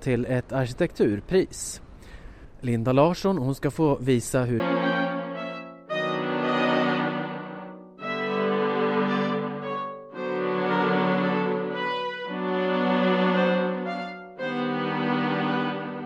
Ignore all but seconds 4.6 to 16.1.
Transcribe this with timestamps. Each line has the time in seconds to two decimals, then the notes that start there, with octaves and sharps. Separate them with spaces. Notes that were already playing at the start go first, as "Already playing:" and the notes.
Already playing: F3 A#3 C#4
4.82 G5
5.36 E5
5.88 D#3 F#3 B3 D4 D#5
6.43 D#5
8.01 D3 G3 B3 E5
9.07 D5
9.62 C#5
10.14 D3 F#3 B3 D4 C5
10.68 A#4
11.21 A4
11.73 B4
12.27 F#3 B3 D4
13.34 C5
13.86 F5
14.39 D#3 G3 B3 D4 C5
15.46 B4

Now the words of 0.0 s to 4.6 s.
till ett arkitekturpris. Linda Larsson hon ska få visa hur